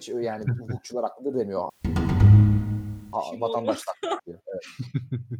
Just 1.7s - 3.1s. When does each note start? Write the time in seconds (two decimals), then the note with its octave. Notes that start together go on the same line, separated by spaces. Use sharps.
1.84 E2
1.96 E2
2.09 F#2
2.20 G#2